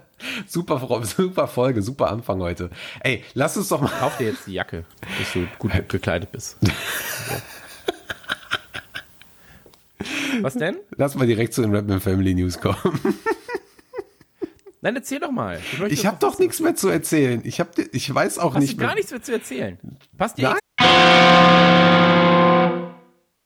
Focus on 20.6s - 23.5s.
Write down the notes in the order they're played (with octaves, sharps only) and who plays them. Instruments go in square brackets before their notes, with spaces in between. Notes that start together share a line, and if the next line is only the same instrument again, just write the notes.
[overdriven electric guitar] F3 B3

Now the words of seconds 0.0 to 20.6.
super, super Folge, super Anfang heute. Ey, lass uns doch mal. Kauf dir jetzt die Jacke, dass du gut gekleidet bist. Was denn? Lass mal direkt zu den Rapman Family News kommen. Nein, erzähl doch mal. Ich habe doch nichts mehr zu erzählen. Ich habe, ich weiß auch Hast nicht du mehr. gar nichts mehr zu erzählen? Passt die Nein.